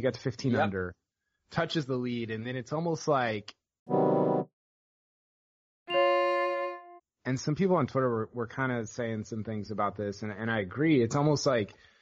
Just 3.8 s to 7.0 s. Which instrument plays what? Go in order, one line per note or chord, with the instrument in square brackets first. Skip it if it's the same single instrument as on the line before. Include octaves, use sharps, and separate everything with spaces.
[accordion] C3 D#3 F#3 G3 B3
[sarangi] F4 [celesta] C#5 F7